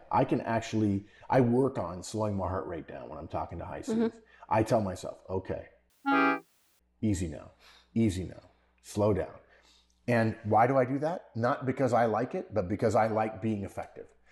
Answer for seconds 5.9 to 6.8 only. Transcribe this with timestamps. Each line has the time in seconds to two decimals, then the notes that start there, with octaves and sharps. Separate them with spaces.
6.07 C#4
6.10 E3
6.12 G#4
6.15 G4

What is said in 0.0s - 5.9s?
I can actually, I work on slowing my heart rate down when I'm talking to high C's. Mm-hmm. I tell myself, okay,